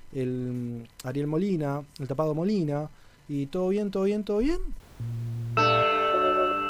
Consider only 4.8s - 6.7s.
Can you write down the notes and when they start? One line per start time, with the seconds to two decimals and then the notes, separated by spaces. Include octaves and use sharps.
5.00 A#2
5.57 G2 A3 E6 E7
6.14 F#4 C#5 D#5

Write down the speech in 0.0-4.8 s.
el mm, Ariel Molina, el tapado Molina, y todo bien, todo bien, todo bien,